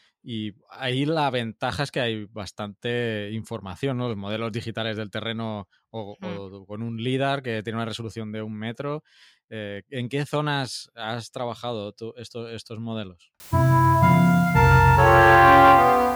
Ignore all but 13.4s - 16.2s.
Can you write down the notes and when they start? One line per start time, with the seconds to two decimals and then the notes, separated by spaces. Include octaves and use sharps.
13.53 F#2 C3 E4
14.02 C#3 F3 B3 F5
14.55 B1 F2 C3 A#4 A5
14.98 F4 G4 A4 C#5
15.42 C#4
15.77 B3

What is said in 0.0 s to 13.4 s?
Y ahí la ventaja es que hay bastante información, ¿no? Los modelos digitales del terreno o, hmm. con un LIDAR que tiene una resolución de un metro. Eh, ¿En qué zonas has trabajado tú estos modelos?